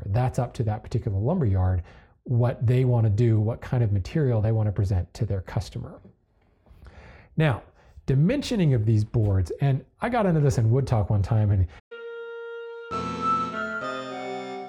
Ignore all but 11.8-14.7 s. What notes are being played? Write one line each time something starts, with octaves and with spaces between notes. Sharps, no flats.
A#4
F2 B2 A3 E6
A3 F6
C3 C5 D#5 A6
G3 F#5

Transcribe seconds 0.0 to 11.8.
That's up to that particular lumber yard what they want to do, what kind of material they want to present to their customer. Now, dimensioning of these boards, and I got into this in Wood Talk one time and